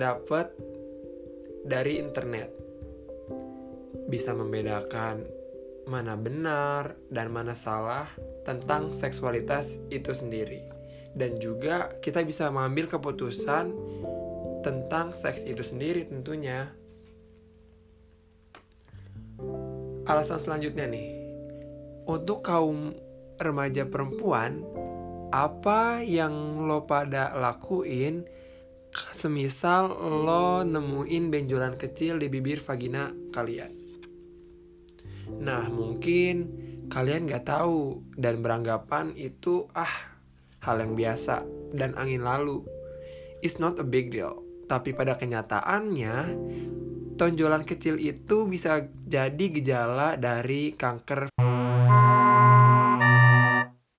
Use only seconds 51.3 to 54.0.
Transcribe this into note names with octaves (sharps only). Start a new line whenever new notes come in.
B2
G#3
D5 A#5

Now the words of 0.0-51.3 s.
dapat dari internet. Bisa membedakan mana benar dan mana salah tentang seksualitas itu sendiri. Dan juga kita bisa mengambil keputusan tentang seks itu sendiri tentunya. Alasan selanjutnya nih, untuk kaum remaja perempuan, apa yang lo pada lakuin semisal lo nemuin benjolan kecil di bibir vagina kalian? Nah, mungkin kalian gak tahu dan beranggapan itu ah hal yang biasa dan angin lalu. It's not a big deal. Tapi pada kenyataannya, tonjolan kecil itu bisa jadi gejala dari kanker